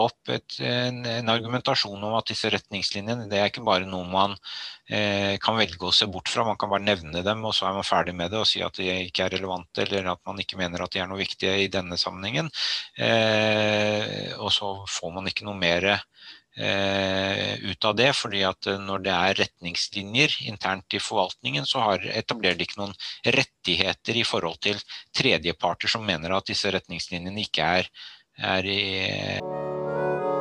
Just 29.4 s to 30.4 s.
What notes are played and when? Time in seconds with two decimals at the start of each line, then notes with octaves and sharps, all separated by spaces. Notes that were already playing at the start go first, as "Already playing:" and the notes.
Already playing: D2 D3 F#3
29.51 D#5
29.86 A#4
29.95 B4
30.17 D3 F#3 G#4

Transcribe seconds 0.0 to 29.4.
opp et, en, en, argumentasjon om at disse retningslinjene det er ikke bare noe man eh, kan velge å se bort fra. Man kan bare nevne dem, og så er man ferdig med det og si at de ikke er relevante, eller at man ikke mener at de er noe viktige i denne sammenhengen. Eh, og så får man ikke noe mer eh, ut av det, fordi at når det er retningslinjer internt i forvaltningen, så har, etablerer de ikke noen rettigheter i forhold til tredjeparter som mener at disse retningslinjene ikke er er,